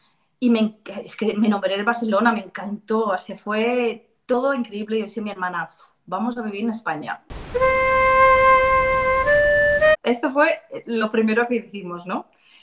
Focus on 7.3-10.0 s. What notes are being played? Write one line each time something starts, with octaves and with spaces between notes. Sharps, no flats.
B4
C5
D5
D#5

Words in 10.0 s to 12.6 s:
Esto fue lo primero que hicimos, ¿no?